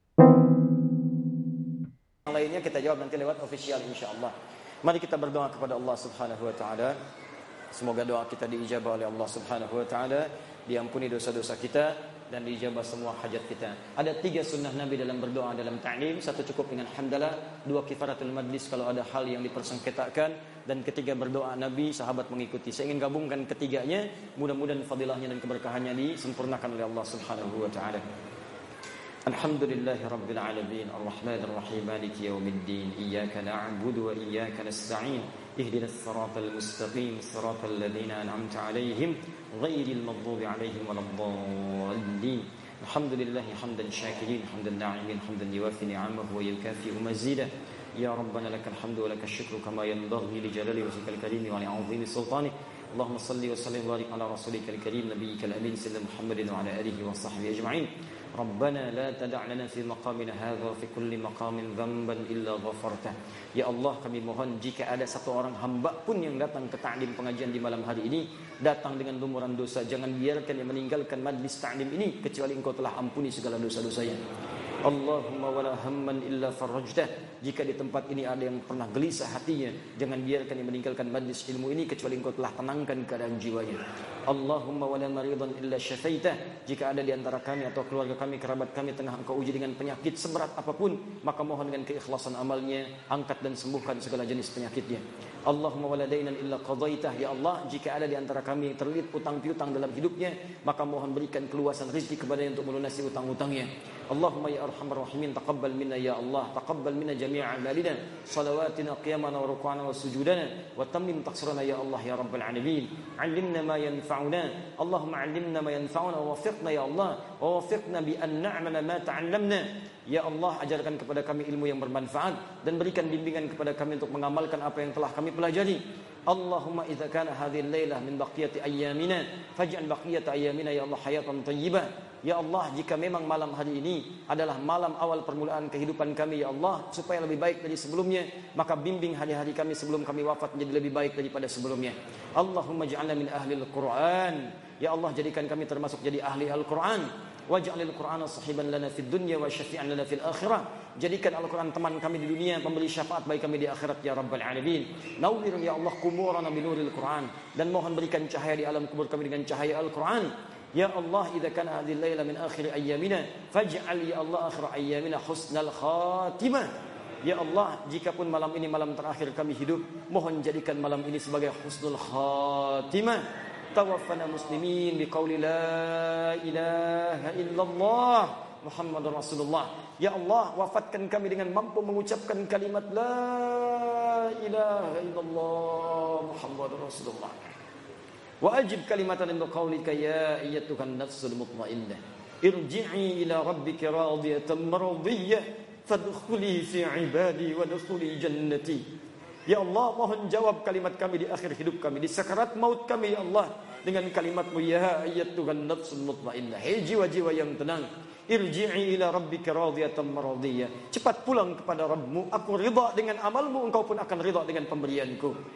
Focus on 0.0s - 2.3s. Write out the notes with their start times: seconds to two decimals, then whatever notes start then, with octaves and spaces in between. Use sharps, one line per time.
0.18 D#3 E3 B3 C4